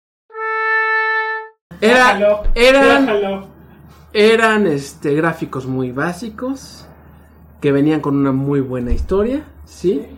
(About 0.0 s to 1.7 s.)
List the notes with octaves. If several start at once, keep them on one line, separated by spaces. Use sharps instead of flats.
A4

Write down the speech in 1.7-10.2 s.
Ya Era- jaló. eran- Ya jaló. Eran este gráficos muy básicos que venían con una muy buena historia, ¿sí?